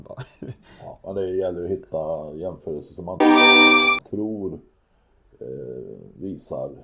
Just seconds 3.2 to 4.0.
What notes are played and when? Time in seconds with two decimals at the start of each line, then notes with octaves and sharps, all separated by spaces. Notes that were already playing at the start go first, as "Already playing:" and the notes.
Already playing: B3 D#4 G4
3.34 D6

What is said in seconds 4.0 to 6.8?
tror eh, visar